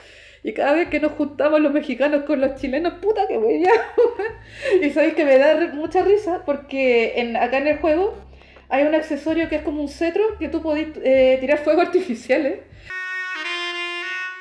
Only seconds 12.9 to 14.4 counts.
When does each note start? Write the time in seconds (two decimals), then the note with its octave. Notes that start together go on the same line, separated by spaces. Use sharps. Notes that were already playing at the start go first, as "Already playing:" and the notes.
Already playing: F#4
13.36 D#4
13.44 F4
13.74 F4
14.02 F#4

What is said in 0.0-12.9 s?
Y cada vez que nos juntamos los mexicanos con los chilenos, puta que hueveamos. y sabéis que me da mucha risa porque en, acá en el juego hay un accesorio que es como un cetro que tú podís eh, tirar fuegos artificiales.